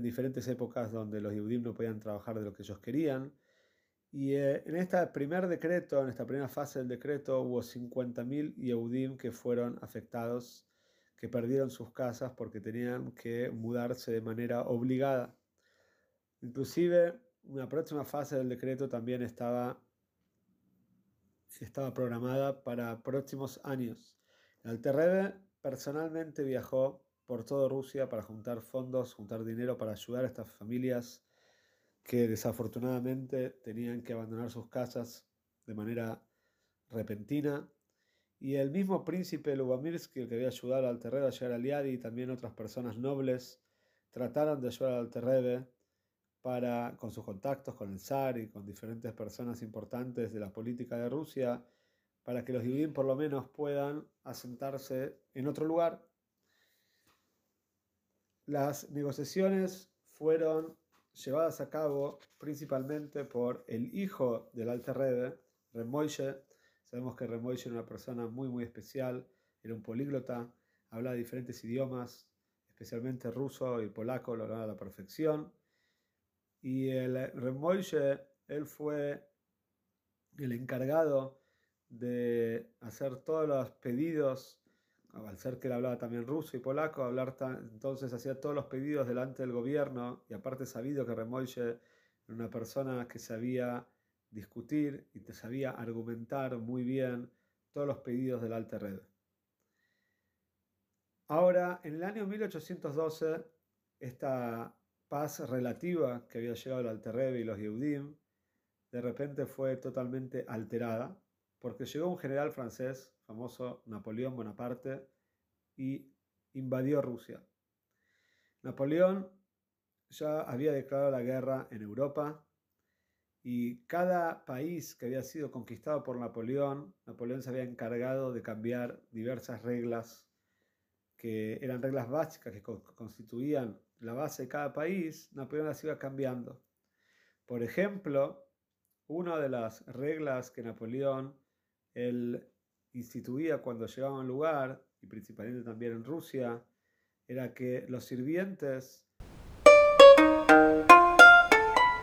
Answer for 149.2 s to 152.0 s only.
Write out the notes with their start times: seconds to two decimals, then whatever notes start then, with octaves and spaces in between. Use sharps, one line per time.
149.66 D5
149.99 C#5
150.17 D#4
150.49 D#3
150.89 F4
151.19 F5
151.52 A4
151.76 B5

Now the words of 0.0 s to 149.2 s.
en diferentes épocas donde los judíos no podían trabajar de lo que ellos querían, Y eh, en este primer decreto, en esta primera fase del decreto, hubo 50.000 Yehudim que fueron afectados, que perdieron sus casas porque tenían que mudarse de manera obligada. Inclusive, una próxima fase del decreto también estaba, estaba programada para próximos años. Alterrebe personalmente viajó por toda Rusia para juntar fondos, juntar dinero para ayudar a estas familias que desafortunadamente tenían que abandonar sus casas de manera repentina. Y el mismo príncipe Lubamirsky, el que había ayudado al Terrebe a llegar al Yadi, y también otras personas nobles, trataron de ayudar al Terrebe para, con sus contactos con el zar y con diferentes personas importantes de la política de Rusia, para que los judíos por lo menos puedan asentarse en otro lugar. Las negociaciones fueron llevadas a cabo principalmente por el hijo del Alter Rebbe, Remoishe. Sabemos que Remoishe era una persona muy muy especial, era un políglota, hablaba diferentes idiomas, especialmente ruso y polaco, lo hablaba a la perfección. Y el Remoishe, él fue el encargado de hacer todos los pedidos al ser que él hablaba también ruso y polaco, hablar entonces hacía todos los pedidos delante del gobierno y aparte sabido que Remoille era una persona que sabía discutir y te sabía argumentar muy bien todos los pedidos del Alte Red. Ahora, en el año 1812, esta paz relativa que había llegado el Alte Red y los Yehudim, de repente fue totalmente alterada porque llegó un general francés, famoso Napoleón Bonaparte, y invadió Rusia. Napoleón ya había declarado la guerra en Europa y cada país que había sido conquistado por Napoleón, Napoleón se había encargado de cambiar diversas reglas que eran reglas básicas que constituían la base de cada país, Napoleón las iba cambiando. Por ejemplo, una de las reglas que Napoleón él instituía cuando llegaba a un lugar, y principalmente también en Rusia, era que los sirvientes